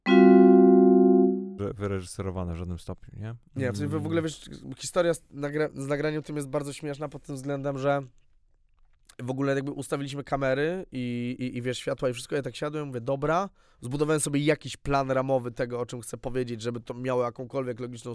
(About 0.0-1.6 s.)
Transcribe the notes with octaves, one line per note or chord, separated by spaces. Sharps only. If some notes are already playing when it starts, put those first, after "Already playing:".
G3 C4 F4 F#4 F5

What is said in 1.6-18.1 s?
wyreżyserowane w żadnym stopniu, nie? Nie, w, w ogóle wiesz, historia z, nagra z nagraniem tym jest bardzo śmieszna pod tym względem, że w ogóle jakby ustawiliśmy kamery i, i, i, wiesz, światła i wszystko, ja tak siadłem, mówię, dobra, zbudowałem sobie jakiś plan ramowy tego, o czym chcę powiedzieć, żeby to miało jakąkolwiek logiczną